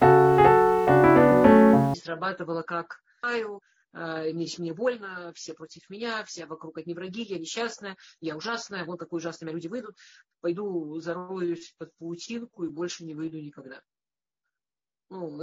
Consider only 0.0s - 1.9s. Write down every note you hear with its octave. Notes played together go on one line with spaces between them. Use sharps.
C#3 F#4 A4
G#4
F#3 F#4 A4
C#3 D4 F#4
E4
B3 D4
F#3
A3 C#4
C#3